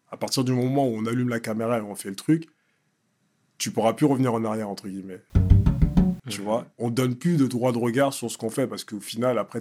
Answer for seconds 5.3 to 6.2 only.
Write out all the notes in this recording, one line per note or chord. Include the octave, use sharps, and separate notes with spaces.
F#2
G2
C#3
D3
F#3